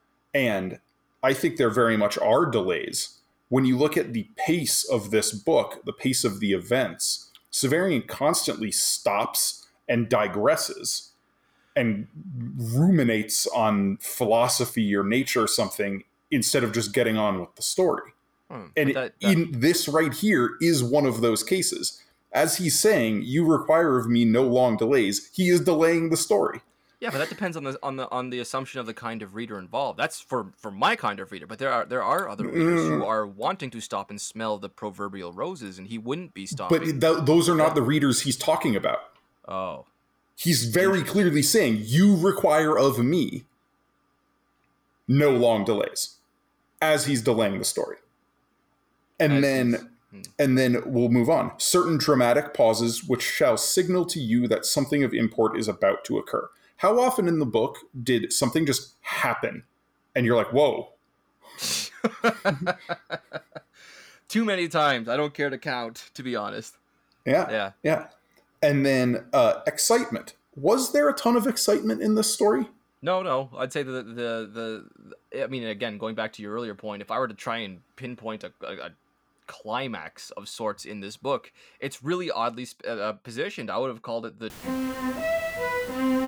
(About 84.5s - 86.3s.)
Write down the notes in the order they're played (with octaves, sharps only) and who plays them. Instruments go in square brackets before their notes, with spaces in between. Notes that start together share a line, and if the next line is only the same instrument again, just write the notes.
[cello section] C4
E5
B4
C4